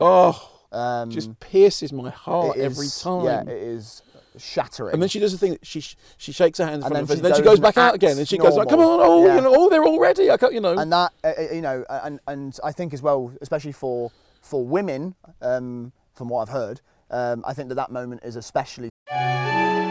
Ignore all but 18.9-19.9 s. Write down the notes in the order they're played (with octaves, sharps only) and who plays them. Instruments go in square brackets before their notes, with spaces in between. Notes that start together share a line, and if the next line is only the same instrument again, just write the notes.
[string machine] C3 F#4 [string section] D5 G#5 [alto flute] F#5
[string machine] F#3 E4 [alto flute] G#4 [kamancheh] A5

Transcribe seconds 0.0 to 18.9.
Oh, Um, just pierces my heart every is- time. Yeah, it is shattering. And then she does the thing that she she shakes her hands in And front of her and then she goes back out again, and she goes like, "Come on, oh, Yeah. you know, oh, they're all ready." I can't, you know. and that uh, uh, you know and and I think as well especially for for women um, from what I've heard um, I think that that moment is especially